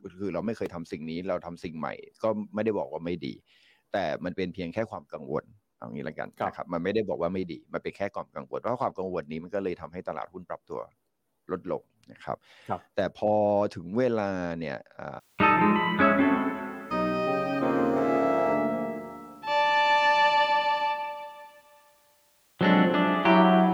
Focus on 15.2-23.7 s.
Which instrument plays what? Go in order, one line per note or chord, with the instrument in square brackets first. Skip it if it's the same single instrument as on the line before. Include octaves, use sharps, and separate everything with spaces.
[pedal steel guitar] G3 D#4 A4 D#5 A5
F3 G#3
B5
G#3 C#4 C#5 E5
C4 F#4 A4
[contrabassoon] B1 [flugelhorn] D#4 [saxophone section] G4 D#5
[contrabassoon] C#3 [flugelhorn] G5
[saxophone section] D#2 A2 F3 [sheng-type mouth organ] A#3 [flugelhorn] C4
[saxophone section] G#2 D3 F3 [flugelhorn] E5
[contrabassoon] D2
[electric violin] D5 A5
[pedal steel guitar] F3 C4 A4 [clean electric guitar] F#3 G#3 D4
[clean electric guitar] D4 [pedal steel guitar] G#4 E5 D6
[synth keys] F#3 [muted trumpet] E4 [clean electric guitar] G4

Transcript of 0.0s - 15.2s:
คือเราไม่เคยทำสิ่งนี้เราทำสิ่งใหม่ ก็ไม่ได้บอกว่าไม่ดีแต่มันเป็นเพียงแค่ความกังวลเอางี้ละกันนะครับมันไม่ได้บอกว่าไม่ดี มันเป็นแค่ความกังวลเพราะความกังวลนี้มันก็เลยทำให้ตลาดหุ้นปรับตัวลดลงนะครับแต่พอถึงเวลาเนี่ย